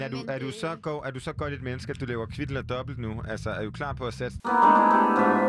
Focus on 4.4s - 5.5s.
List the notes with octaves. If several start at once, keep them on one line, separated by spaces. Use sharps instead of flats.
A#3 B3 E4
G#3 A3 D4 D#4
D4 E4
A3 G4 G#4
G#2 F4 C#5 E5